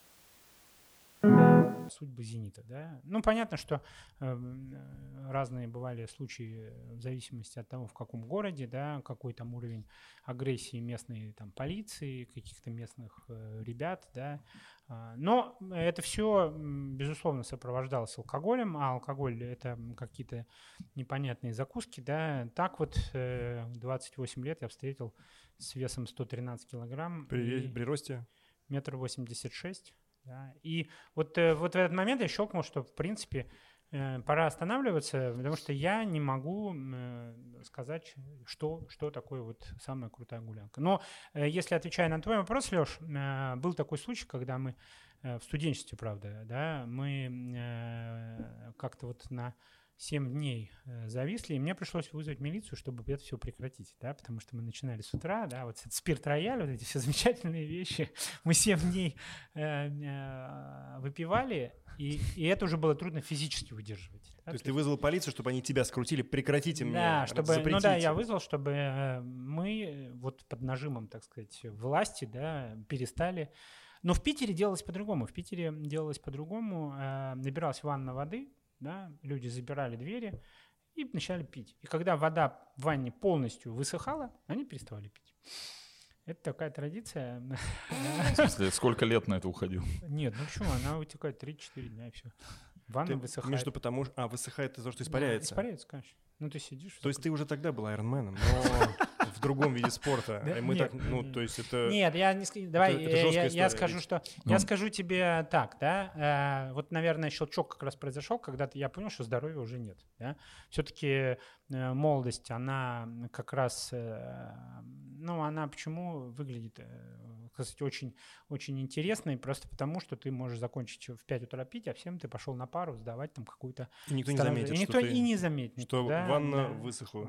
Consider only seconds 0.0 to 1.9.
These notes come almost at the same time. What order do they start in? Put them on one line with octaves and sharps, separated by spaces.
G#3 B2 E3 B3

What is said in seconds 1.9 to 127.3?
судьбе «Зенита». Да? Ну, понятно, что э, разные бывали случаи в зависимости от того, в каком городе, да, какой там уровень агрессии местной там, полиции, каких-то местных ребят. Да? Но это все, безусловно, сопровождалось алкоголем, а алкоголь— это какие-то непонятные закуски. Да? Так вот, 28 лет я встретил с весом 113 килограмм. При, при росте? Метр восемьдесят шесть. Да. И вот, э, вот в этот момент я щелкнул, что, в принципе, э, пора останавливаться, потому что я не могу э, сказать, что, что такое вот самая крутая гулянка. Но если отвечая на твой вопрос, Леш, был такой случай, когда мы в студенчестве, правда, да, мы как-то вот на 7 дней э, зависли, и мне пришлось вызвать милицию, чтобы это все прекратить, да, потому что мы начинали с утра, да, вот спирт-рояль, вот эти все замечательные вещи, мы 7 дней э, э, выпивали, и, и это уже было трудно физически выдерживать. Да? То есть ты вызвал полицию, чтобы они тебя скрутили, прекратите мне, Да, чтобы, запретите. ну да, я вызвал, чтобы мы вот под нажимом, так сказать, власти, да, перестали но в Питере делалось по-другому. В Питере делалось по-другому. Набиралась ванна воды, да, люди забирали двери и начинали пить. И когда вода в ванне полностью высыхала, они переставали пить. Это такая традиция. В смысле, сколько лет на это уходил? Нет, ну почему? Она вытекает 3-4 дня и все. Ванна ты, высыхает. Между потому. А, высыхает из-за того, что испаряется. Да, испаряется, конечно. Ну, ты сидишь... То есть ты уже тогда был айронменом, но в другом виде спорта. Да? Мы нет, так, ну, то есть это... Нет, я не... Давай, это, это я, я скажу, что... Ну. Я скажу тебе так, да, э, вот, наверное, щелчок как раз произошел, когда я понял, что здоровья уже нет, да. Все-таки э, молодость, она как раз, э, ну, она почему выглядит, кстати, очень, очень интересной, просто потому, что ты можешь закончить в 5 утра пить, а в 7 ты пошел на пару сдавать там какую-то... И никто не заметит, и никто ты... и не заметит. Что да, ванна да, высохла.